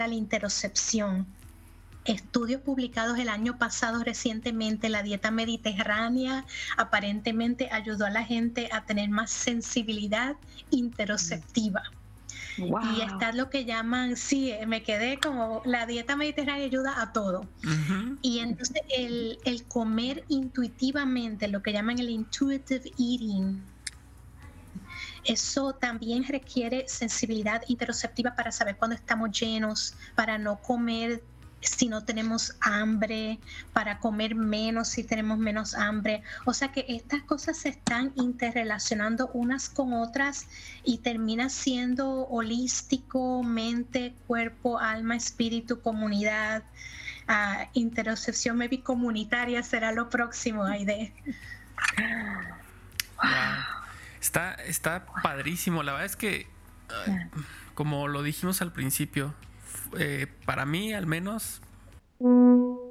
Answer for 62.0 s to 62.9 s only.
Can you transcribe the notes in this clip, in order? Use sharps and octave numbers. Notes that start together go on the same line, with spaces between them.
B3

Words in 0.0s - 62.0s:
a la interocepción. Estudios publicados el año pasado recientemente, la dieta mediterránea aparentemente ayudó a la gente a tener más sensibilidad interoceptiva. Y está lo que llaman, sí, me quedé como la dieta mediterránea ayuda a todo. Y entonces el, el comer intuitivamente, lo que llaman el intuitive eating, eso también requiere sensibilidad interoceptiva para saber cuándo estamos llenos, para no comer si no tenemos hambre, para comer menos si tenemos menos hambre. O sea que estas cosas se están interrelacionando unas con otras y termina siendo holístico, mente, cuerpo, alma, espíritu, comunidad. Uh, interocepción maybe comunitaria será lo próximo, Aide. Está, está padrísimo. La verdad es que, como lo dijimos al principio, eh, para mí al menos,